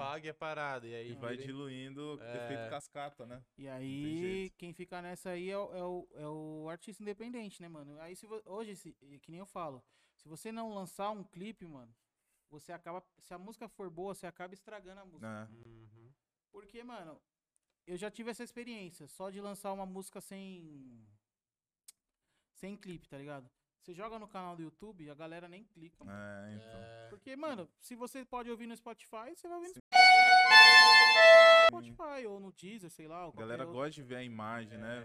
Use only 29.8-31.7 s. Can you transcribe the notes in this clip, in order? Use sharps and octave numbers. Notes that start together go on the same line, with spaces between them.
F#5
A5 C6
E5